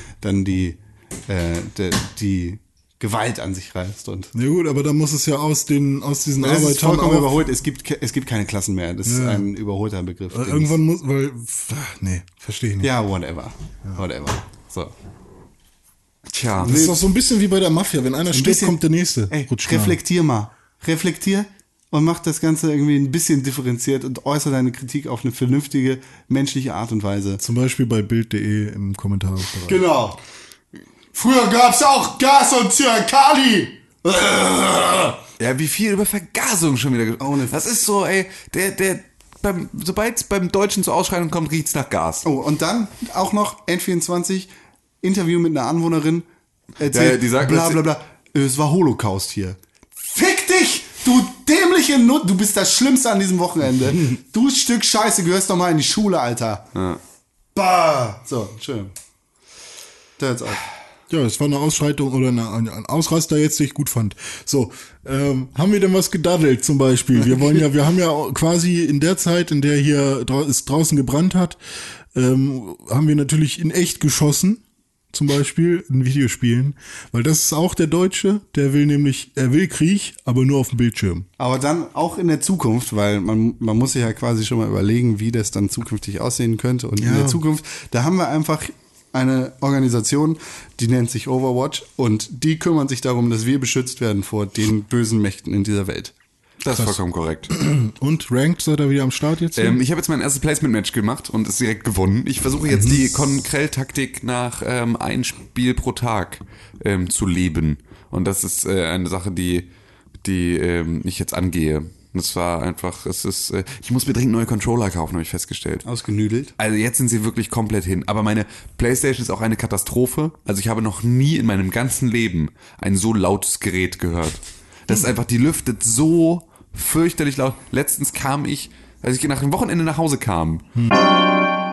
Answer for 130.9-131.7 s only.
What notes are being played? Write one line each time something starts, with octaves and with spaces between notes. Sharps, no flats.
F#3 G3 C4 D4 F4 D#5 G5 C#6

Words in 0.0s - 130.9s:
dann die, äh, die, die Gewalt an sich reißt und Ja gut, aber da muss es ja aus den aus diesen das ist vollkommen überholt. Es gibt, es gibt keine Klassen mehr. Das ist Ja. ein überholter Begriff. Äh, irgendwann muss, weil ach, nee, verstehe ich nicht. Ja, whatever. Whatever. So. tja Das ist doch so ein bisschen wie bei der Mafia, wenn einer Ein stirbt, bisschen- kommt der nächste. Ey, reflektier mal. Reflektier und mach das Ganze irgendwie ein bisschen differenziert und äußere deine Kritik auf eine vernünftige, menschliche Art und Weise. Zum Beispiel bei Bild.de im Kommentarbereich. Genau. Früher gab's auch Gas und Zyankali. Ja, wie viel über Vergasung schon wieder. ge- Ohne- Das ist so, ey, der, der, beim, sobald es beim Deutschen zur Ausschreibung kommt, riecht's nach Gas. Oh, und dann auch noch N24, Interview mit einer Anwohnerin. Erzählt, Ja, ja, die sagt- bla bla bla. Es war Holocaust hier. Dämliche Nut. Du bist das Schlimmste an diesem Wochenende. du Stück Scheiße, gehörst doch mal in die Schule, Alter. Bah. So, schön. Da jetzt auf. Ja, es war eine Ausschreitung oder eine, ein Ausraster jetzt, den ich gut fand. So, ähm, haben wir denn was gedaddelt zum Beispiel? Wir wollen ja, wir haben ja quasi in der Zeit, in der hier drau es draußen gebrannt hat, ähm, haben wir natürlich in echt geschossen. Zum Beispiel in Videospielen. Weil das ist auch der Deutsche, der will nämlich, er will Krieg, aber nur auf dem Bildschirm. Aber dann auch in der Zukunft, weil man, man muss sich ja quasi schon mal überlegen, wie das dann zukünftig aussehen könnte. Und in Ja. der Zukunft, da haben wir einfach eine Organisation, die nennt sich Overwatch und die kümmern sich darum, dass wir beschützt werden vor den bösen Mächten in dieser Welt. Das ist vollkommen korrekt. Und Ranked seid ihr wieder am Start jetzt? ähm, ich habe jetzt mein erstes Placement-Match gemacht und es direkt gewonnen. Ich versuche jetzt die Konkrell-Taktik nach ähm, ein Spiel pro Tag ähm, zu leben. Und das ist äh, eine Sache, die, die ähm, ich jetzt angehe. Das war einfach, es ist, äh, ich muss mir dringend neue Controller kaufen, habe ich festgestellt. Ausgenüdelt. Also jetzt sind sie wirklich komplett hin. Aber meine Playstation ist auch eine Katastrophe. Also ich habe noch nie in meinem ganzen Leben ein so lautes Gerät gehört. Das ist einfach, die lüftet so fürchterlich laut. Letztens kam ich, als ich nach dem Wochenende nach Hause kam,